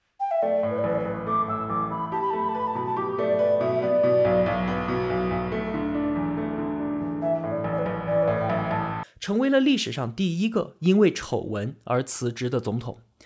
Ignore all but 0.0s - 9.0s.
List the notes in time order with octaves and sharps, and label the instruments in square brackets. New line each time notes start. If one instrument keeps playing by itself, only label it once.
[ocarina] G5
E5
[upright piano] A3 [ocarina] D5
[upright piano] A2
[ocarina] B4
D5
[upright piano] A1 [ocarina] B4
[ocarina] D5
B4
[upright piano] A1
[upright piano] A3 [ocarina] D6
[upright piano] A2 [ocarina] E6
[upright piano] A1 [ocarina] D6
[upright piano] A1 [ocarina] B5
[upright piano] G4 [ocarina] A5
[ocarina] B5
[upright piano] A3 [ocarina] A5
[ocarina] B5
A5
[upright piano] B4 [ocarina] B5
[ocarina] A5
[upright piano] B2 [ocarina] B5
[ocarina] A5
[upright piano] G4 [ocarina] D6
[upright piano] A3 [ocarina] D5
[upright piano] B4 [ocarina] D5
[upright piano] B2 [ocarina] E5
[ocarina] E5
[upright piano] B3 [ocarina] D5
[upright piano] B2
B1
B1
B3
B2
B1
B1
A3
D3
D4
E2
A3
D3
D4
E2
[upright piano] E3 [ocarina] E5
[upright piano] A2
[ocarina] D5
[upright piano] A1
[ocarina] D5
B4
[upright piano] A1
[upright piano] E3 [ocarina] D5
[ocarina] B4
[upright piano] A2 [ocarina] D5
[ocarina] G5
[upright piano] A1 [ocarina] E5
[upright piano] A1 [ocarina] A5